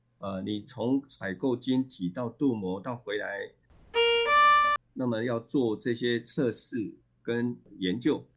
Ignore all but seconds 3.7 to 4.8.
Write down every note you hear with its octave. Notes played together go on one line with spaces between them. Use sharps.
A#4
D5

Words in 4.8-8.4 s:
那么要做这些测试跟研究。